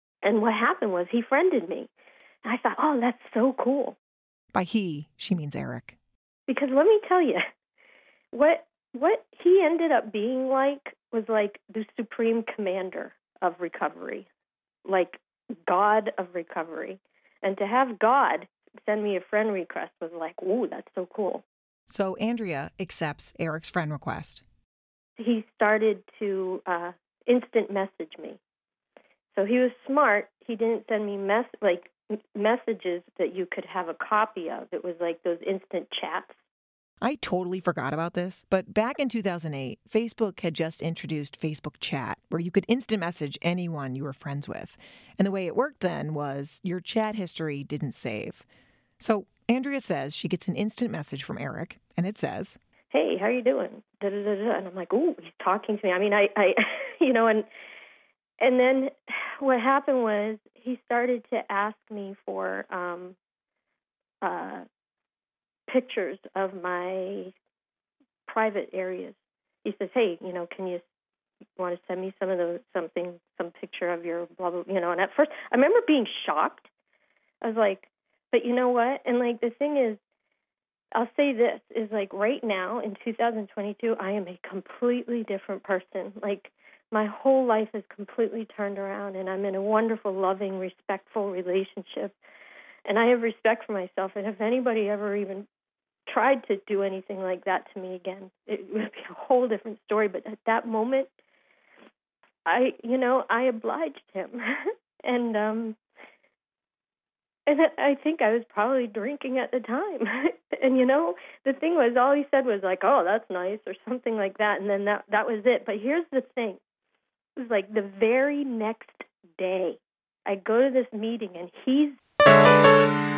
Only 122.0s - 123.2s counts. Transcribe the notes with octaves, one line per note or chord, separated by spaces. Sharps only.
D5
D3 G#3 D4 C#5 E5
B4 D5
A4 C#5